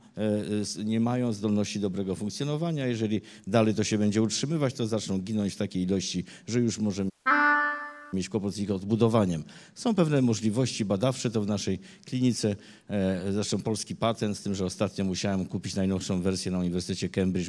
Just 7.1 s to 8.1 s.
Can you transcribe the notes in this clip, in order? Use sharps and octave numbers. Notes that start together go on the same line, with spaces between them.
C4
D4